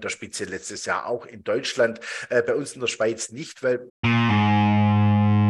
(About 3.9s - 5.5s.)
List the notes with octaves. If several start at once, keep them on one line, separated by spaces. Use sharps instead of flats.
A#2
G#2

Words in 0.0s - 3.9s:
der Spitze letztes Jahr, auch in Deutschland, äh, bei uns in der Schweiz nicht, weil